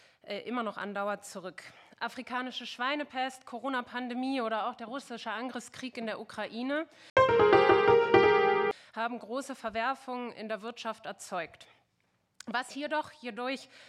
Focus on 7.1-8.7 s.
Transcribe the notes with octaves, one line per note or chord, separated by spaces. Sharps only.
C5
A#4
G#4
G4
G4
A#4
G4
G#4